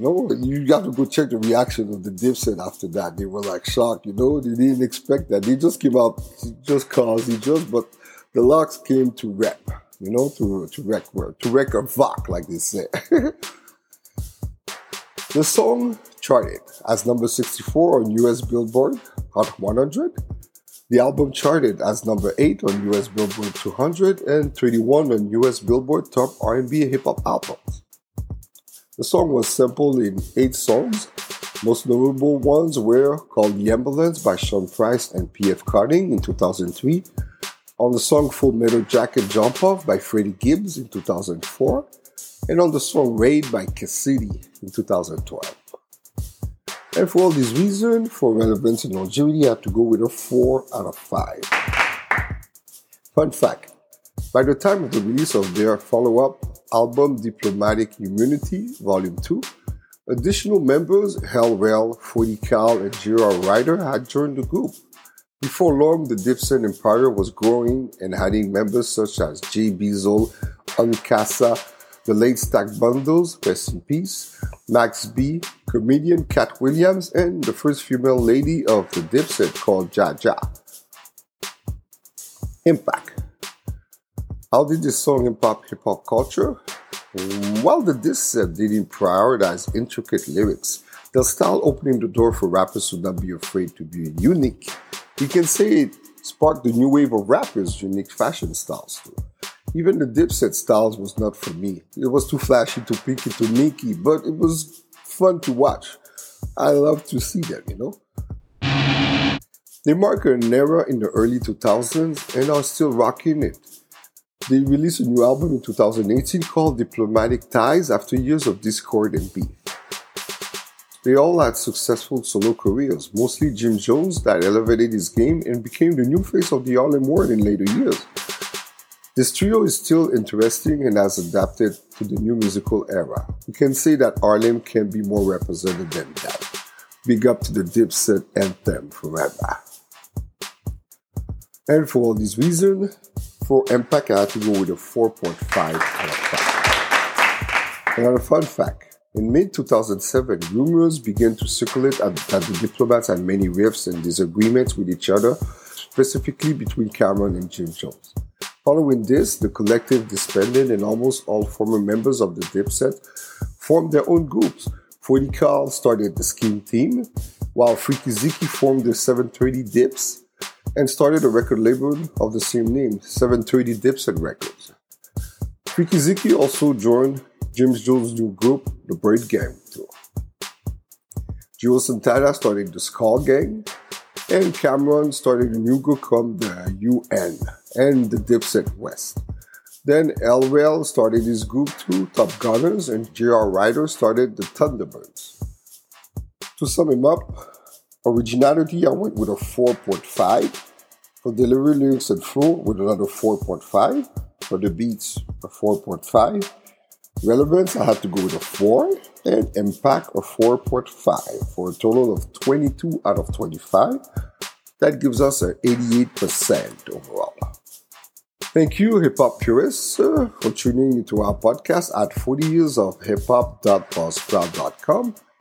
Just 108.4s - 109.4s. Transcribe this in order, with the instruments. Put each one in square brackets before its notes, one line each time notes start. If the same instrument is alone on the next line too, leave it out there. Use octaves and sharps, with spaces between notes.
[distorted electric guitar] D2 C#3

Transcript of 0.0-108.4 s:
know? You got to go check the reaction of the Dipset after that. They were like shocked, you know? They didn't expect that. They just came out just cause, he just, but the LOX came to rap, you know, to, to wreck, to wreck a VOC, like they say. the song charted as number 64 on US Billboard Hot 100. The album charted as number 8 on US Billboard 200 and 31 on US Billboard Top R&B Hip Hop Albums. The song was sampled in 8 songs. Most notable ones were called The Ambulance by Sean Price and P.F. Cutting in 2003, on the song Full Metal Jacket Jump Off by Freddie Gibbs in 2004, and on the song Raid by Cassidy in 2012. And for all these reasons, for relevance and longevity, I have to go with a 4 out of 5. Fun fact by the time of the release of their follow up album Diplomatic Immunity, Volume 2, additional members, Hell Rell, 40 Cal, and J.R. Writer, had joined the group. Before long, the Dipset empire was growing and adding members such as Jay Beazle, Unkasa, the late Stack Bundles, rest in peace, Max B, comedian Katt Williams, and the first female lady of the Dipset called Jha Jha. Impact. How did this song impact hip hop culture? While the Dipset didn't prioritize intricate lyrics, the style opening the door for rappers to not be afraid to be unique you can say it sparked the new wave of rappers' unique fashion styles too. Even the Dipset styles was not for me. It was too flashy, too pinky, too Nicky, but it was fun to watch. I love to see them, you know.